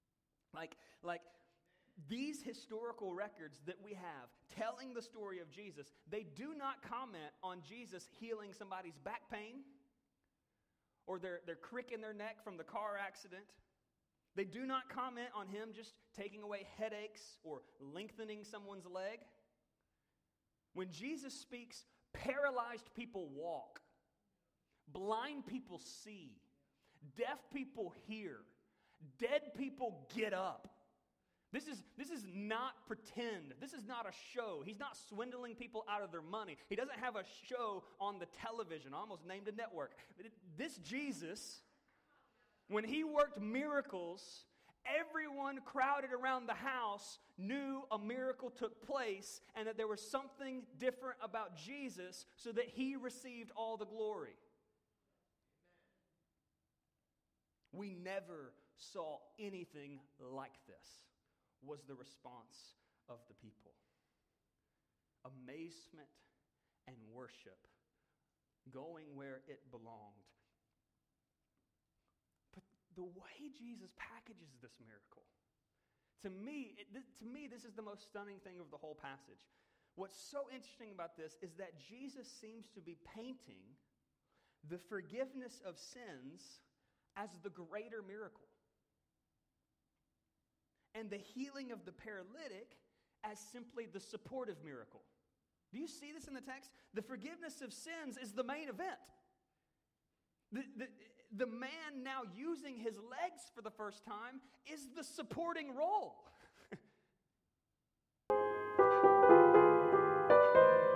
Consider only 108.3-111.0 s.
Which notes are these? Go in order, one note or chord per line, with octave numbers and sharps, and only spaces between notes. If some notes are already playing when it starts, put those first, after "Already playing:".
Already playing: G#4 C5
G4 B4
G4 B4
B4
F4 G#4
F4 G#4
G4
B4 D5
C5 D#5